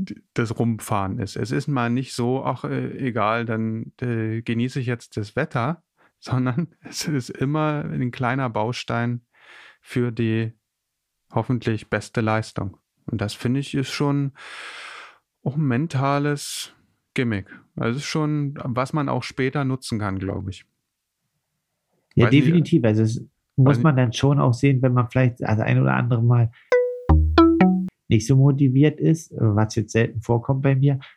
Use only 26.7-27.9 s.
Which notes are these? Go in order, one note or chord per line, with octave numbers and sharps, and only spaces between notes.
B4
D#2
E4
F#3